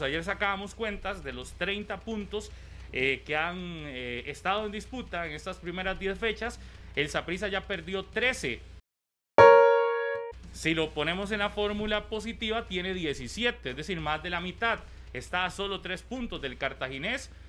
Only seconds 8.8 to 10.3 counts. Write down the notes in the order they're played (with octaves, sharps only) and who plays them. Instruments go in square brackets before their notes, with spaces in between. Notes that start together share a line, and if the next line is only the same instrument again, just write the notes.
[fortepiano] A#4 [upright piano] C#5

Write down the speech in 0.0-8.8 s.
Ayer sacábamos cuentas de los 30 puntos eh, que han eh, estado en disputa en estas primeras 10 fechas. El Saprisa ya perdió 13.